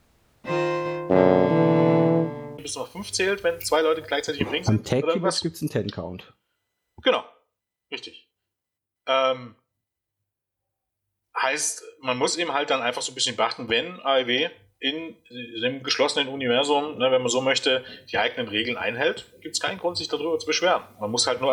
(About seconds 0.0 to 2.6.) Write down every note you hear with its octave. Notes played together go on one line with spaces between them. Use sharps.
D#3 F4 C5
F#2 B2 D3 A#3
E3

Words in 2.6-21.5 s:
bis noch fünf zählt, wenn zwei Leute gleichzeitig im Ring sind? Am Tag Team gibt es einen Ten Count. Genau, richtig. Ähm, heißt, man muss eben halt dann einfach so ein bisschen beachten, wenn AEW in dem geschlossenen Universum, ne, wenn man so möchte, die eigenen Regeln einhält, gibt es keinen Grund, sich darüber zu beschweren. Man muss halt nur